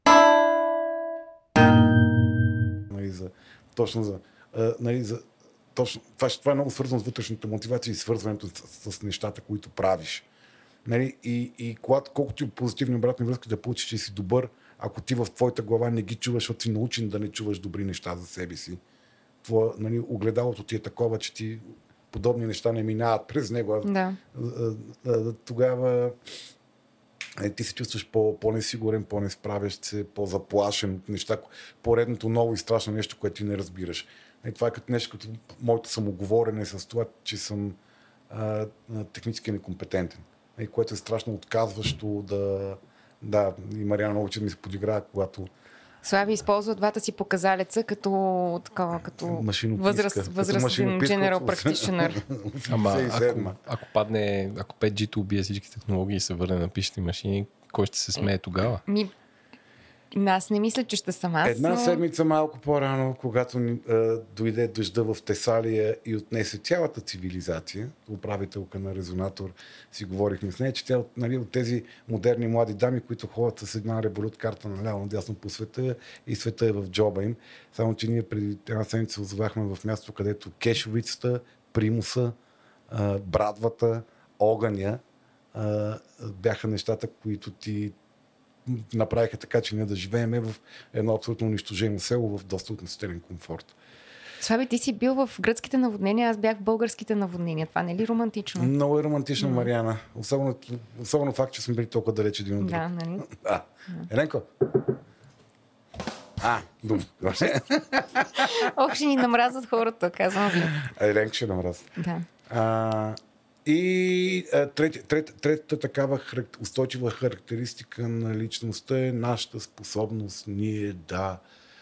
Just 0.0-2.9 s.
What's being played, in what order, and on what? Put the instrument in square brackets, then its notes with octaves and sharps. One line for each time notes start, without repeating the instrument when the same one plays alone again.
[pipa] D4 E4
[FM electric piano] G2 A#2 G6 [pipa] D#3